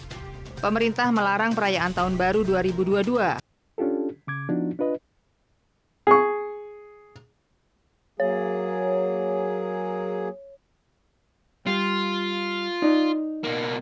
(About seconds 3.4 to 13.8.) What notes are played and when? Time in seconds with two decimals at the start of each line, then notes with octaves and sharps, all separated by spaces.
3.78 C#4 D4 F4 G4 A4
4.27 C#3 D6 G#6
4.49 F3 B3 D4 D#4 F4 F#4
4.79 D4 F4 B4 D#5
6.07 G#4 C#6
8.20 F#3 A#3 G#4 C#5
11.66 G3 F4
12.82 D#4 D5
13.44 B2 A#3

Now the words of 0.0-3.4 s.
Pemerintah melarang perayaan Tahun Baru 2022,